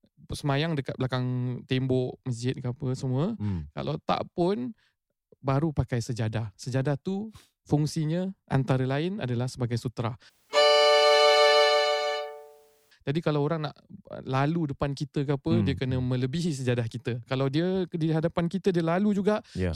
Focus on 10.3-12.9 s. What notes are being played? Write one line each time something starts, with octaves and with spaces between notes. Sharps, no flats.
A4 D5 F#5